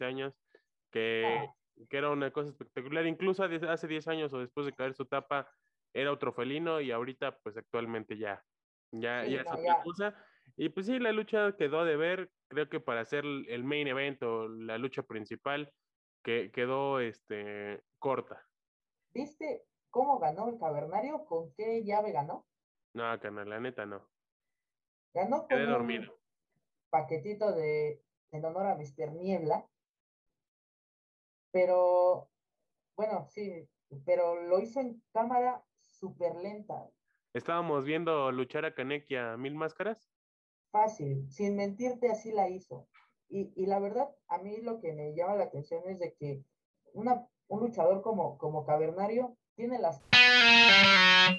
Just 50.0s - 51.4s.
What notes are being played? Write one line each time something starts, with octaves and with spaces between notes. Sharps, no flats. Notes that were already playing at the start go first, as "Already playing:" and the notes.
B3
A#3
G3
G3
F#3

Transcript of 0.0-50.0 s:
años que, que era una cosa espectacular, incluso hace 10 años o después de caer su tapa era otro felino y ahorita pues actualmente ya, ya, Sí, ya es otra cosa. Y pues sí, la lucha quedó de ver, creo que para hacer el main event o la lucha principal, que quedó este, corta. ¿Viste cómo ganó el cavernario? ¿Con qué llave ganó? No, canal, la neta no. Ganó con Quedé un dormido. paquetito de en honor a Mr. Niebla. Pero, bueno, sí, pero lo hizo en cámara súper lenta, Estábamos viendo luchar a Kaneki a mil máscaras. fácil, sin mentirte, así la hizo. Y, y la verdad, a mí lo que me llama la atención es de que una, un luchador como, como Cavernario tiene las